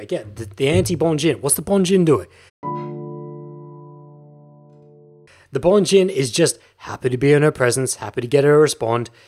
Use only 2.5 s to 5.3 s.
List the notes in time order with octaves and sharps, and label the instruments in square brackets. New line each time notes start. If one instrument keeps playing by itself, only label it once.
[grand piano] D3 F3 A3 B5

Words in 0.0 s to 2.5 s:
Again, the, the anti Bonjin. What's the Bonjin doing?